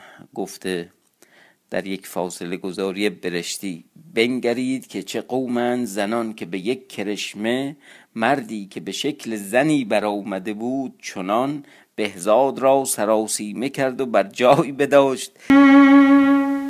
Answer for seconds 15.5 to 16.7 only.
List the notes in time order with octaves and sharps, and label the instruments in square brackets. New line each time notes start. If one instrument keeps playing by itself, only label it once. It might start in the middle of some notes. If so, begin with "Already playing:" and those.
Already playing: [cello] C#4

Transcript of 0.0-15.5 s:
گفته در یک فاصله گذاری برشتی. بنگرید که چه قومند زنان که به یک کرشمه مردی که به شکل زنی برآمده بود چنان بهزاد را سراسیمه کرد و بر جای بداشت